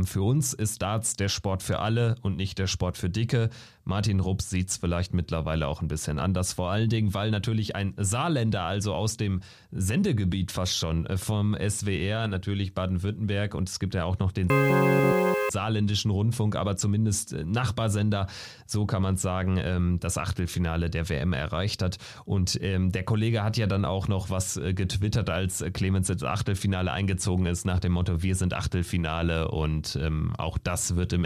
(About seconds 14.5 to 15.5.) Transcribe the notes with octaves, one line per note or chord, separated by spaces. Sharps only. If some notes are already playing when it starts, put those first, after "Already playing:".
Already playing: C#3 G#4 C5
F#3
F#3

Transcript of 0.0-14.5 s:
Für uns ist Darts der Sport für alle und nicht der Sport für Dicke. Martin Rups sieht es vielleicht mittlerweile auch ein bisschen anders, vor allen Dingen, weil natürlich ein Saarländer, also aus dem Sendegebiet fast schon äh, vom SWR, natürlich Baden-Württemberg und es gibt ja auch noch den